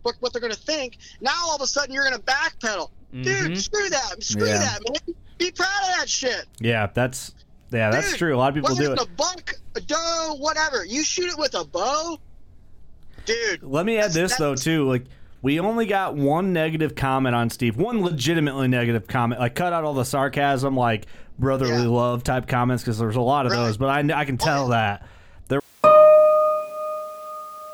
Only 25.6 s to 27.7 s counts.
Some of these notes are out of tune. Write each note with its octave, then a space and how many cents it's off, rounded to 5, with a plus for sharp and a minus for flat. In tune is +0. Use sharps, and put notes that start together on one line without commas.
D#5 -20